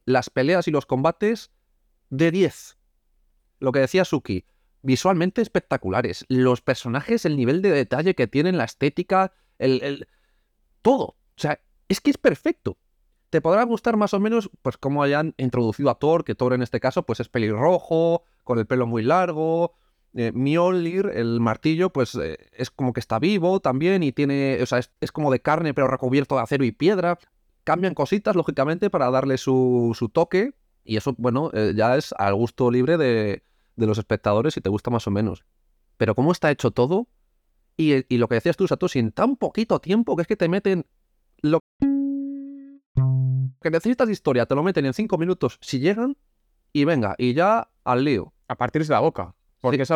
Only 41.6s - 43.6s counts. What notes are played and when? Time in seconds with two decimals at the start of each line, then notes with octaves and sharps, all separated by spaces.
41.82 C#4
42.97 C3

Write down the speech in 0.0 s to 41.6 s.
las peleas y los combates de 10. Lo que decía Suki, visualmente espectaculares. Los personajes, el nivel de detalle que tienen, la estética, el, el, todo. O sea, es que es perfecto. Te podrá gustar más o menos, pues, cómo hayan introducido a Thor, que Thor en este caso, pues es pelirrojo, con el pelo muy largo. Eh, Mjolnir, el martillo, pues eh, es como que está vivo también y tiene, o sea, es, es, como de carne pero recubierto de acero y piedra. Cambian cositas, lógicamente, para darle su, su toque y eso, bueno, eh, ya es al gusto libre de, de los espectadores si te gusta más o menos. Pero cómo está hecho todo y, y lo que decías tú, Satoshi, en tan poquito tiempo que es que te meten lo